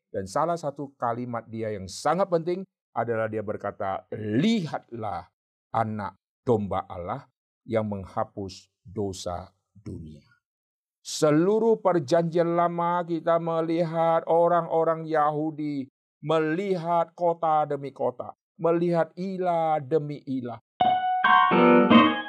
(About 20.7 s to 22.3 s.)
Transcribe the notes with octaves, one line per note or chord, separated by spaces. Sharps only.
F#5
F#5 A#5 C6 C#6 G6
F3 G3 B3 A4 A#4
A#3 D#4 C5 C#5 D#5
G#5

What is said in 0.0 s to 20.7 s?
Dan salah satu kalimat dia yang sangat penting adalah dia berkata, Lihatlah anak domba Allah yang menghapus dosa dunia. Seluruh perjanjian lama kita melihat orang-orang Yahudi melihat kota demi kota, melihat ilah demi ilah.